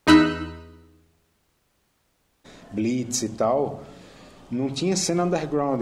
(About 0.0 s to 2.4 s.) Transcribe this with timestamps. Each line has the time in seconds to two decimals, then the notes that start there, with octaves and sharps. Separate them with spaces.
0.07 E2 D#4 B5 E6 F#6